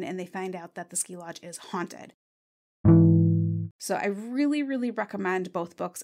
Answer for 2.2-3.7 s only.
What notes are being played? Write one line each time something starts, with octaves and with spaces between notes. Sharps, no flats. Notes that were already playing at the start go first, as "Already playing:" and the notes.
G#2 E3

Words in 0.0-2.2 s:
and they find out that the ski lodge is haunted.